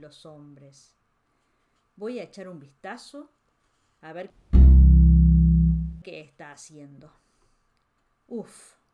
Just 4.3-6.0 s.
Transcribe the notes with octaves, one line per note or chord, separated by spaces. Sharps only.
C2 E3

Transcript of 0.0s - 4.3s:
los hombres. Voy a echar un vistazo a ver